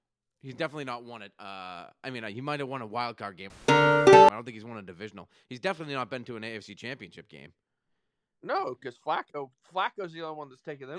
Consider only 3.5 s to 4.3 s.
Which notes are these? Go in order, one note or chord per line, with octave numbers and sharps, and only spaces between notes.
D3 A#4
G4
G3 A4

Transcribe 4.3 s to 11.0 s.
I don't think he's won a divisional. He's definitely not been to an AFC Championship game. No, because Flacco, Flacco's the only one that's taking them.